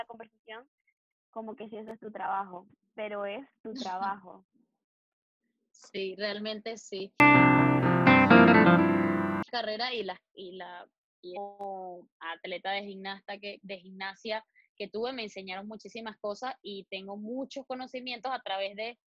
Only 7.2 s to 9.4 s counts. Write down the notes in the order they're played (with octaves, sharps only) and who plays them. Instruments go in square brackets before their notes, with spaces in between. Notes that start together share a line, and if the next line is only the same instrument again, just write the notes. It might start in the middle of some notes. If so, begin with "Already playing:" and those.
Already playing: [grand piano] C2 [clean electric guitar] D4
[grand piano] C3 F3
C2
C3 F3
[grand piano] G2 [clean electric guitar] C4
[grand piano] F3 C4 E4 [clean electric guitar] A#3
[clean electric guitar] A#3
[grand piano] G2 [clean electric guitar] A3
[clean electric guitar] F3
[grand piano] E4